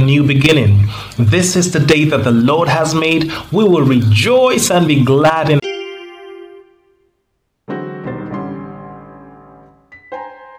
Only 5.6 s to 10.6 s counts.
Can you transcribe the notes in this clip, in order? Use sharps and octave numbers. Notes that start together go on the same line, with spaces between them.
F4 G4
D3 E3 F#3 G#3 C4 F#4
D#1 B1 D#3 G3 C5 A6
A1 D3 E3 G3 C#4 C6
B6
C5 G5 G#5 A#5